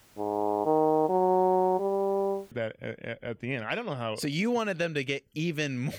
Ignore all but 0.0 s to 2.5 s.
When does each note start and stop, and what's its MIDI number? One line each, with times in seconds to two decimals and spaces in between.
0.18 0.61 44
0.66 1.06 51
1.09 1.75 54
1.79 2.40 55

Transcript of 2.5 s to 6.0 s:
that at, at- at the end. I don't know how. so you wanted them to get even